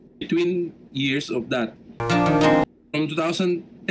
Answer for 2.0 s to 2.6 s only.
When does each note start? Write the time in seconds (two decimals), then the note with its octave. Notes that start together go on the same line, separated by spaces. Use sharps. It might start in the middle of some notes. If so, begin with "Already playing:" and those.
Already playing: A#2
2.09 F3 A#3 D4
2.26 D#3
2.41 G#3 C4 D#4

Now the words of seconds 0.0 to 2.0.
between years of that,